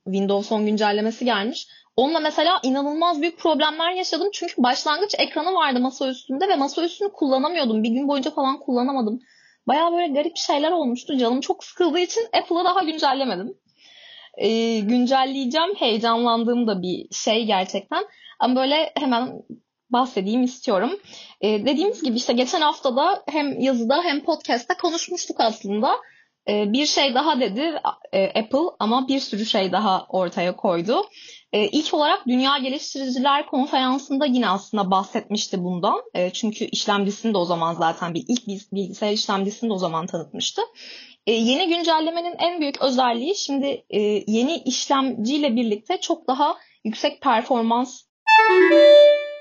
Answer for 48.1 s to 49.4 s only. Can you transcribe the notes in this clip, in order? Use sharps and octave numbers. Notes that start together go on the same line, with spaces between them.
A5
A4
F#4
E4
D5